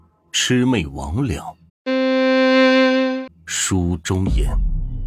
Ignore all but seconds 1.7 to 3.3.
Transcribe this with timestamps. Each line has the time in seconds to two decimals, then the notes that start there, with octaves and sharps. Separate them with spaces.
1.87 C4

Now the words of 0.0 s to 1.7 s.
魑魅魍魉